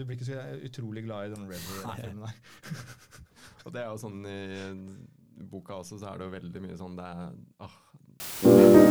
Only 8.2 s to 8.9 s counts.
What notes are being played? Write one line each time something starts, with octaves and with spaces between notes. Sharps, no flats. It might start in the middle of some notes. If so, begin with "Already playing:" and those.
G2 A#2
D#4